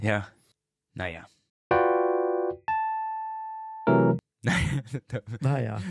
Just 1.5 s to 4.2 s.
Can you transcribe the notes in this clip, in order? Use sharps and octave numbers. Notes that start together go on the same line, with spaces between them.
F4 F#4 B4 D5 G5
A5
C3 E3 F#3 A3 A#4